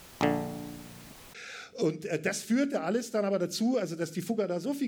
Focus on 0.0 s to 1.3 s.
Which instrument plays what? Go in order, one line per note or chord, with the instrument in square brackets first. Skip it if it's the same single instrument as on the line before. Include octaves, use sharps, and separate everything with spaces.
[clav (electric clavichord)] A#1 D3